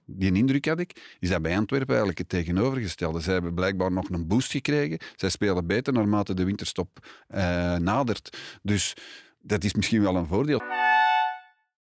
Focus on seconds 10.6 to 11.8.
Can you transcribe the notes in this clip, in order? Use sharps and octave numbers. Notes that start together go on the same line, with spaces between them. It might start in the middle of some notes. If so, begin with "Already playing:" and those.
Already playing: B3 D4 F#4
F#5 A5